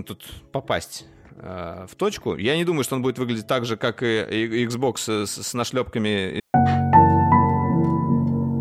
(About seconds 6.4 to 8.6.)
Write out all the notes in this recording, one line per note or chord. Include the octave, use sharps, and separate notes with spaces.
F#1 F#5
F#2 E3 A5
F#1 B5
F#2 E3
F#1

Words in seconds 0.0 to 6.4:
тут попасть Э, в точку. Я не думаю, что он будет выглядеть так же, как и Xbox с, с нашлепками